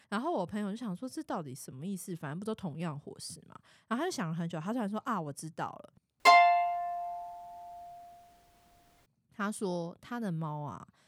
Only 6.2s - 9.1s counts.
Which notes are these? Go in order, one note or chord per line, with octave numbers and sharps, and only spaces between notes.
F5 A5 C6